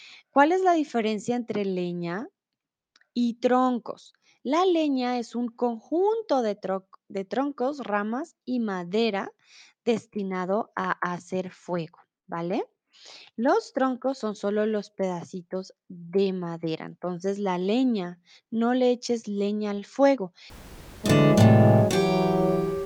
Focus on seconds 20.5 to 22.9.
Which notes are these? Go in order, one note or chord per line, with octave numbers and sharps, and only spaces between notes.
D2 D3 E3 F#3 G#3
A2 C3
E3 F#3 G4 C#5